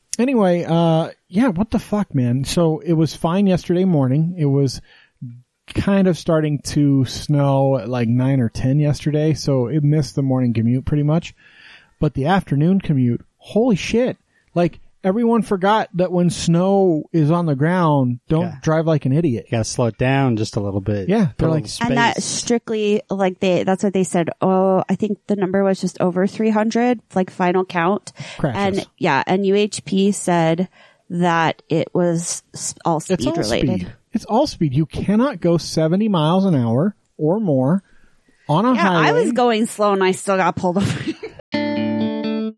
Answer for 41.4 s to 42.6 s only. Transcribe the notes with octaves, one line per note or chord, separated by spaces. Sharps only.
A2 D4
A2
A3
A3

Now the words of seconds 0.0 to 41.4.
anyway, uh, yeah, what the fuck, man? So it was fine yesterday morning. It was kind of starting to snow at like nine or 10 yesterday. So it missed the morning commute pretty much. But the afternoon commute, holy shit. Like everyone forgot that when snow is on the ground, don't Yeah. drive like an idiot. you gotta slow it down just a little bit. Yeah, they're like- little And that strictly, like they, that's what they said. Oh, I think the number was just over 300, like final count. Crashes. And yeah, and UHP said that it was s- all speed It's all related. speed. It's all speed. You cannot go 70 miles an hour or more on a Yeah, highway. I was going slow and I still got pulled over.